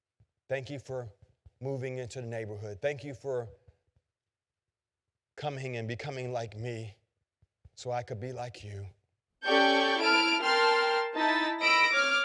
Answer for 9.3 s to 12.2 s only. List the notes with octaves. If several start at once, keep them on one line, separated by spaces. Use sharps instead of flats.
C#4 G4 A4 D5 C#6 G6
E4 A5 F6 D7
A#4 G5 A5 C6 F6
D#4 E4 A5 A6 B6
D#5 B5 E6 A#6 D7
C#5 D6 F6